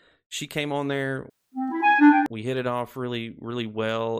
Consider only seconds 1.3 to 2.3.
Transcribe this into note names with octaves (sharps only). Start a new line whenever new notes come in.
C4
E4
G#5
D4
G5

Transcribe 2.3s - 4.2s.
We hit it off really, really well.